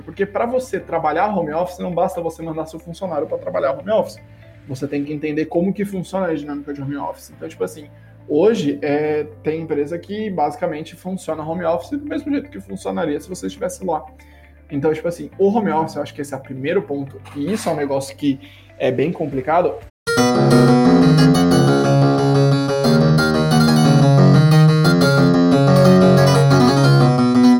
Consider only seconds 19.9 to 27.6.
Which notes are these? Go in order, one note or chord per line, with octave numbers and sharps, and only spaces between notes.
A#4
B2 B4
C#2
B2 A#4
B2
F2
D#3
F2 G#4
F2 F#5
C#2 F#5
C#3
C#3
C#2
C#3
C#3
C#3
C#3
D#2 F5
D#2
D#2 F5
D#3
D#2 F#5
F5
D#2 G#5
F#5
C#3
C#3
F#2
D#3
D#3 D#5
D#3
F2 F5
C#3 F5
F2
F2
C#3
F#2
C#5
F#2 D#5
C#3
F#2 C#5
B4
C#3 A#4
F#2 C#4
B3
C#3 C#4
D#4
C#2 F4
B2
B2
B2
B3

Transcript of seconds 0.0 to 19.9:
Porque para você trabalhar home office, não basta você mandar seu funcionário para trabalhar home office. Você tem que entender como que funciona a dinâmica de home office. Então, tipo assim, Hoje, é, tem empresa que basicamente funciona home office do mesmo jeito que funcionaria se você estivesse lá. Então, tipo assim, o home office, eu acho que esse é o primeiro ponto, e isso é um negócio que é bem complicado,